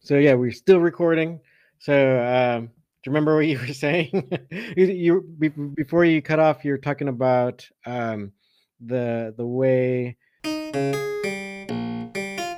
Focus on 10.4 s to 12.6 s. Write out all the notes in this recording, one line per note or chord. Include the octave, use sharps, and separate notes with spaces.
D#4
C#3
G#4
G3
A#1
G3
F4